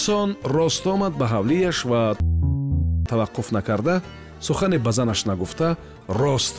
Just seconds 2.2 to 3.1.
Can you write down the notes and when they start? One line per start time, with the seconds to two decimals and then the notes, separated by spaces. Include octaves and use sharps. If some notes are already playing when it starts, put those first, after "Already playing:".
Already playing: E2
2.42 C#3
2.71 E2